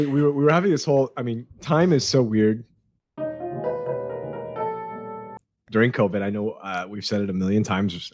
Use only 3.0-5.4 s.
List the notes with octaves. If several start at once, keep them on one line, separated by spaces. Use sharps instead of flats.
E1 D#4
F4
D#2 D#3 G#3
B4
E1 B4
A#4
D#2 D#3 G#3
A#4
A#1 A4
A#2 G3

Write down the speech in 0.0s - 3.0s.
We were we were having this whole. I mean, time is so weird